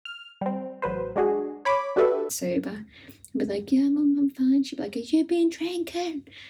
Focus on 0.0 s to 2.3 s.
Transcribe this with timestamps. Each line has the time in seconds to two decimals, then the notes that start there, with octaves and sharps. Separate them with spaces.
0.05 F6
0.41 G3 C4
0.82 A1 F#3 B4 C5
1.16 G#3 D4 F#4 G#4
1.65 C#5 B5 D6
1.96 D4 F#4 G4 A4 B4 E5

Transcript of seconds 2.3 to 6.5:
sober. I'd be like, yeah, mum, I'm fine. She'd be like, have you been drinking?